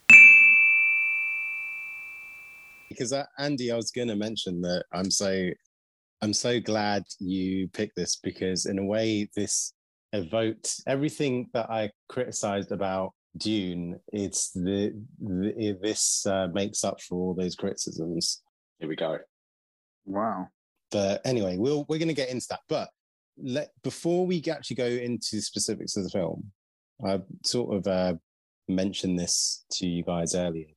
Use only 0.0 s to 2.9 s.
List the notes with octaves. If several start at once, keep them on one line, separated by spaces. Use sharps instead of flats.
D7 E7